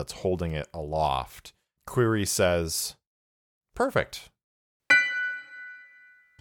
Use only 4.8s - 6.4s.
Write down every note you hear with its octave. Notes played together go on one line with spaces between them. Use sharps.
F#6 B6 D7